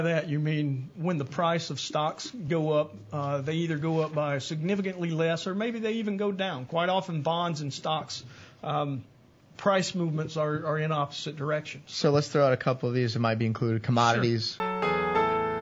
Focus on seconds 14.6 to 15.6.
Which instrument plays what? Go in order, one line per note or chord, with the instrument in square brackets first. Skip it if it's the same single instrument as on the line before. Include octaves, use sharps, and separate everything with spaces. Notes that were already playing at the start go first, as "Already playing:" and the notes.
Already playing: [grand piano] F#3 A4 A5
E2 G#4 G#5
A2 A4 A5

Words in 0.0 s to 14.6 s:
that you mean when the price of stocks go up, uh, they either go up by significantly less or maybe they even go down. Quite often bonds and stocks. Um, Price movements are, are in opposite directions. So let's throw out a couple of these that might be included: commodities,